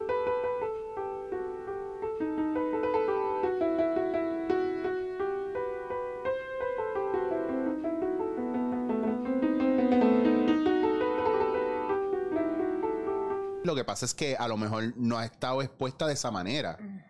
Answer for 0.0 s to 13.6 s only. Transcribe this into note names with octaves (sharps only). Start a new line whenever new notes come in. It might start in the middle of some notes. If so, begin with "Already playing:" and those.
Already playing: G4 A4
B4
B4
B4
A4
G4
F#4
G4
A4
D#4
D#4
B4
A4
B4
A4
G4
F#4
E4
E4
F#4
E4
F#4
F#4
G4
B4
B4
C5
B4
A4
G4
F#4
E4
C4
D#4
E4
F#4
A4
B3
B3
B3
A3
A3
B3
C4
D#4
C4
B3
B3
A3
D#4
D#4
F#4
A4
B4
B4
A4
G4
A4
B4
G4
F#4
D#4
E4
F#4
A4
G4
G4